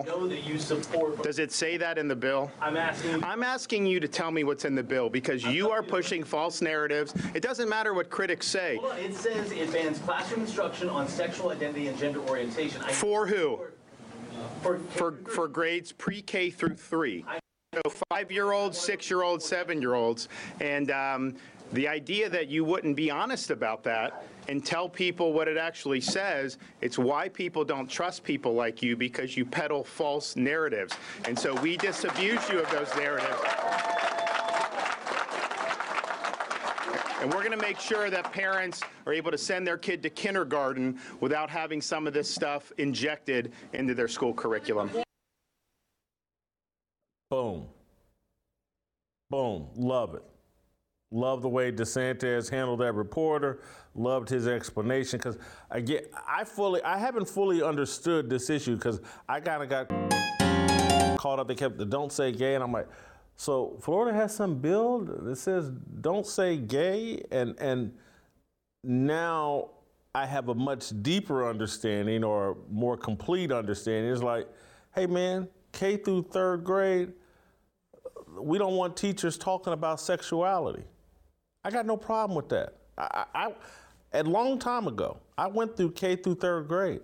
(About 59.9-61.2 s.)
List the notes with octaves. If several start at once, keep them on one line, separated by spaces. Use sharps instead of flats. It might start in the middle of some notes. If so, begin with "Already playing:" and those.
Already playing: G2 F3 A#3
G#5
F2 C3 G3 C#4
G#5
G5
F5
G5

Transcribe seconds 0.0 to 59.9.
Know that you support. Does it say that in the bill? I'm asking. I'm asking you to tell me what's in the bill because you are pushing false narratives. It doesn't matter what critics say. Well, it says it bans classroom instruction on sexual identity and gender orientation. I For who? For, For for grades pre-K through three. So five-year-olds, six-year-olds, seven-year-olds, and um, the idea that you wouldn't be honest about that and tell people what it actually says, it's why people don't trust people like you because you peddle false narratives. And so we disabuse you of those narratives. And we're going to make sure that parents are able to send their kid to kindergarten without having some of this stuff injected into their school curriculum. Boom. Boom. Love it. Love the way DeSantis handled that reporter. Loved his explanation because I get, I fully, I haven't fully understood this issue because I kind of got